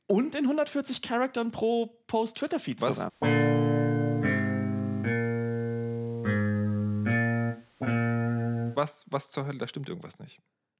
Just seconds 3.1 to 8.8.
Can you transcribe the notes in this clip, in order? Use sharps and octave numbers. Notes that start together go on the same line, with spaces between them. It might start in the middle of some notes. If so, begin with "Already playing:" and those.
A#2 D3
G#2 C3
A#2
G#2
A#2
C3
A#2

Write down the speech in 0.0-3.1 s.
und in 140 Charaktern pro Post Twitter Feed Was, sogar.